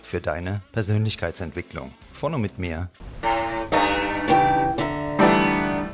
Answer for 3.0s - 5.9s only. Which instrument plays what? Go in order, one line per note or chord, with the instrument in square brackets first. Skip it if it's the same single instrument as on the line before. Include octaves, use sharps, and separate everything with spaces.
[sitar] A2
[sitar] G2 A3 D#4 [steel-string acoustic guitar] D#5 F5
[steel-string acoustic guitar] C#3 E3 G4
D3 E5 A#5
[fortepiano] E3 G3 A3 [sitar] B3 D4 D#4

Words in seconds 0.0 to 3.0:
für deine Persönlichkeitsentwicklung. Von und mit mir,